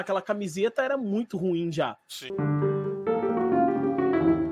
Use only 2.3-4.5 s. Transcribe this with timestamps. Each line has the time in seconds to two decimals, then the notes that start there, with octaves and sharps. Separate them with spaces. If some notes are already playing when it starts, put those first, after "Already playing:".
Already playing: G3
2.38 D3
2.62 G3
2.84 G3
3.07 A#3 A4
3.22 G4
3.29 A#3
3.37 F#4
3.52 C#3 F4
3.68 G4
3.76 C#3
3.83 G4
3.98 C#3 F#4
4.13 E4
4.20 D#2
4.28 E4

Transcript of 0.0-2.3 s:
aquela camiseta era muito ruim já. Sim.